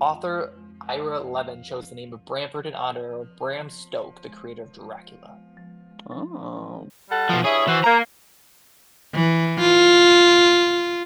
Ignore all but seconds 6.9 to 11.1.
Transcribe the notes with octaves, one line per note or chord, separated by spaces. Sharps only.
G3 A4 F#5
B2 F3
G2 E4 G#4 C#5
E3 E4 F#4 C5
A#3 A#5
E3
F4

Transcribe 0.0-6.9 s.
author Ira Levin chose the name of Bramford in honor of Bram Stoke, the creator of Dracula. oh,